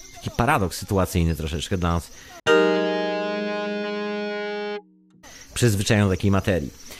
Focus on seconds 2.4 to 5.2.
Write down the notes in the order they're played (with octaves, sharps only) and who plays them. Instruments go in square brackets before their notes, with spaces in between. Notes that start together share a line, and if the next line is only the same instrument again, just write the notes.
[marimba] F#3 D#4 G4 [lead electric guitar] G#4 D#5 [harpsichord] A#4